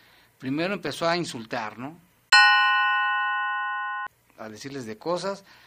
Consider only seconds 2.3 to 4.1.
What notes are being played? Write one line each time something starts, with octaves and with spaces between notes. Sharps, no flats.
G#5 C6 F#6 A#6 E7 F#7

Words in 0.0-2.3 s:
Primero empezó a insultar, ¿no?